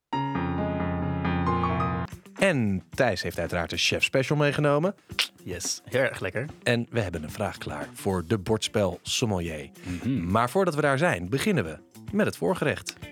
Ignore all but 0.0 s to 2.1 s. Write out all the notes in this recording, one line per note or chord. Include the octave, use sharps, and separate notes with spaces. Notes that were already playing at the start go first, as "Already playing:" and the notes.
C#3 A#5
F2
G#3
F2
C#3
F2
A#2 C6
C#6
C2
D#6